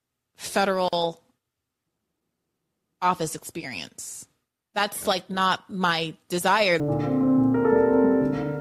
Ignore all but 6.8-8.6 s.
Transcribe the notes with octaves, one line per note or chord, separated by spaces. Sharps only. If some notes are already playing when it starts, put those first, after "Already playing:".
Already playing: D3
A#2
C4
C4
A#2
C4 A#4
A4
G3 A#4
C4
G3
D3
D3